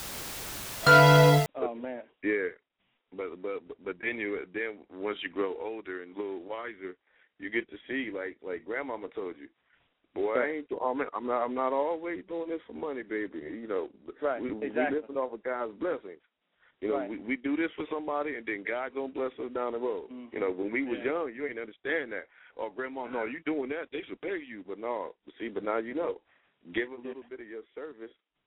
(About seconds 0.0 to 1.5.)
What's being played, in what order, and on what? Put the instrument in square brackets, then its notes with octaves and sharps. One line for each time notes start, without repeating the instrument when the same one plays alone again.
[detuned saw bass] D3 [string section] A4 E5 F5 [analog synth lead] B4 [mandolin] F6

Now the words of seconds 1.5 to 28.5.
Oh man. Yeah, but but but- but then you then once you grow older and a little wiser, you get to see like like grandmama told you, boy, I ain't I'm I'm not I'm not always doing this for money, baby. You know, Right, we we exactly. living off of God's blessings. You know, Right. we we do this for somebody, and then God gonna bless us down the road. Mhm. You know, when we was Yeah. young, you ain't understand that. Oh, grandma, no, you doing that? They should pay you, but no. See, but now you know. Give a little bit of your service,